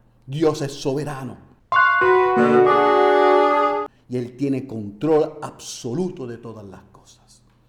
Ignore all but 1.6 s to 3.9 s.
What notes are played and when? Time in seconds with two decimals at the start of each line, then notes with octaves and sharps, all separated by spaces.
1.72 F5 C6 C#6 F#6
2.01 F#4 B4 C6
2.37 B2 D3 A#3
2.66 D4 G#4 D6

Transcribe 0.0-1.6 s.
Dios es soberano